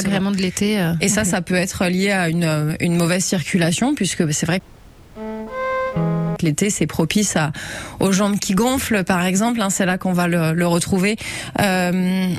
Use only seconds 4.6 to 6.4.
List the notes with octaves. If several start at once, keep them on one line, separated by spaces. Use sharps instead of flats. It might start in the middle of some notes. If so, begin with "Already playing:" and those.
A3
C5
E3 G#3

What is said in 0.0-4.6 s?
désagréments de l'été. euh. Et ça, ça peut être lié à une, euh, une mauvaise circulation, puisque c'est vrai